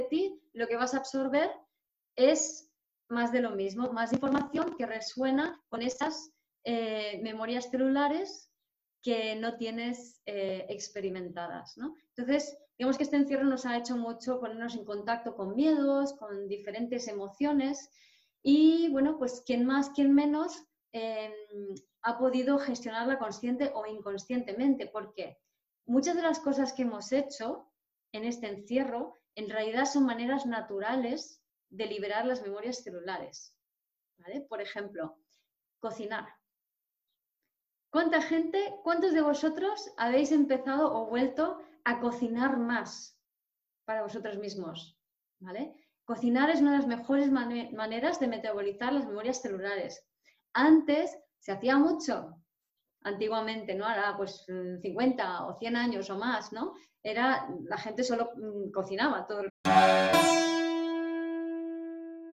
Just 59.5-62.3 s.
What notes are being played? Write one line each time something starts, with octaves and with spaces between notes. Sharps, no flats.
F#2
E4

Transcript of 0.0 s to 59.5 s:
ti, lo que vas a absorber es más de lo mismo, más información que resuena con esas eh, memorias celulares que no tienes experimentadas. ¿no? Entonces, Digamos que este encierro nos ha hecho mucho ponernos en contacto con miedos, con diferentes emociones y, bueno, pues quien más, quien menos em, ha podido gestionarla consciente o inconscientemente, porque muchas de las cosas que hemos hecho en este encierro en realidad son maneras naturales de liberar las memorias celulares. Por ejemplo, cocinar. ¿Cuánta gente, cuántos de vosotros habéis empezado o vuelto a cocinar más para vosotros mismos, ¿vale? Cocinar es una de las mejores maneras de metabolizar las memorias celulares. Antes se hacía mucho, antiguamente, ¿no? Ahora pues 50 o 100 años o más, ¿no? Era, la gente solo mm, cocinaba todo el